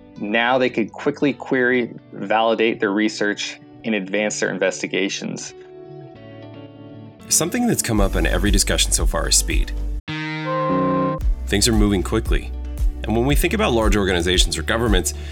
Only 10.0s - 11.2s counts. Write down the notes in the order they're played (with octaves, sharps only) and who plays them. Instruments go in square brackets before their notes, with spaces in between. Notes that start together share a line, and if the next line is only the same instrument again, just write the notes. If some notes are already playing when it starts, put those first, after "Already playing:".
[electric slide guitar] D#3
[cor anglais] C5
[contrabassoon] F#2